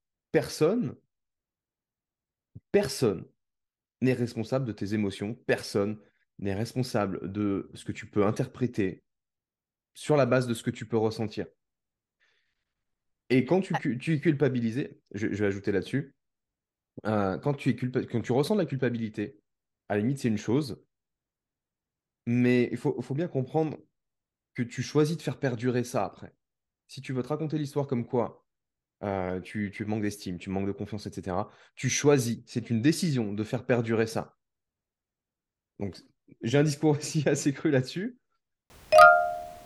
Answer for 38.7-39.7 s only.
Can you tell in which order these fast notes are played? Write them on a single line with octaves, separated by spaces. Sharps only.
D#5 F5 D#6 F6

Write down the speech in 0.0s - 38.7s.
Personne, personne n'est responsable de tes émotions, personne n'est responsable de ce que tu peux interpréter sur la base de ce que tu peux ressentir. Et quand tu, es culpabilisé, je, vais ajouter là-dessus, euh, quand tu ressens de la culpabilité, à la limite, c'est une chose, mais il faut, faut bien comprendre que tu choisis de faire perdurer ça après. Si tu veux te raconter l'histoire comme quoi euh, tu, tu manques d'estime, tu manques de confiance, etc., tu choisis, c'est une décision de faire perdurer ça. Donc, j'ai un discours aussi assez cru là-dessus.